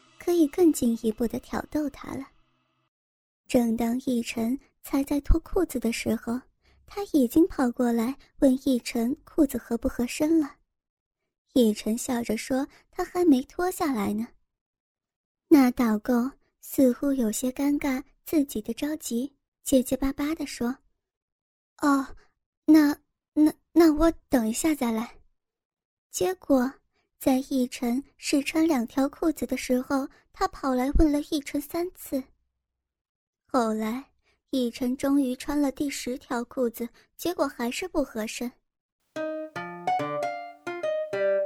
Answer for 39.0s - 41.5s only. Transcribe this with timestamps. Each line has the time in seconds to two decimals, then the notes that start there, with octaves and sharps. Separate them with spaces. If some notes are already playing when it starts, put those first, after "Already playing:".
39.16 D#4
39.56 F3
39.87 F#5
39.99 D3
40.23 F5
40.67 F4
40.83 D#5
41.13 G3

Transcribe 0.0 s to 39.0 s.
可以更进一步的挑逗他了。正当逸晨。才在脱裤子的时候，他已经跑过来问逸晨裤子合不合身了。逸晨笑着说：“他还没脱下来呢。”那导购似乎有些尴尬自己的着急，结结巴巴的说：“哦，那那那我等一下再来。”结果在奕晨试穿两条裤子的时候，他跑来问了奕晨三次。后来。奕晨终于穿了第十条裤子，结果还是不合身。